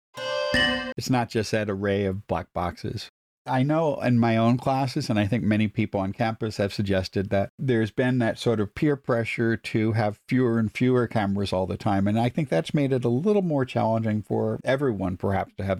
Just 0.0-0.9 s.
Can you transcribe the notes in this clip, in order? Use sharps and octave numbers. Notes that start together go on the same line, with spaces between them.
D4 C5
B3 A6 A#6 F#7